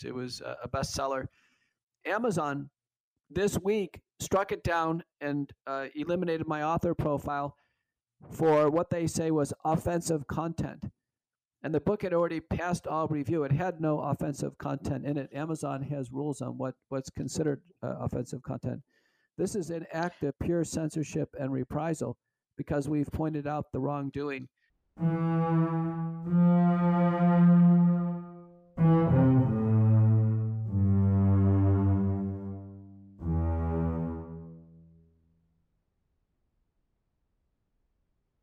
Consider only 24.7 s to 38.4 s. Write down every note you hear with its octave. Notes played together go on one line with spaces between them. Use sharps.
E3
F3
E3
C3
A2
G2
E2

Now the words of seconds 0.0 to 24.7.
It was a bestseller. Amazon this week struck it down and uh, eliminated my author profile for what they say was offensive content. And the book had already passed all review. It had no offensive content in it. Amazon has rules on what, what's considered uh, offensive content. This is an act of pure censorship and reprisal because we've pointed out the wrongdoing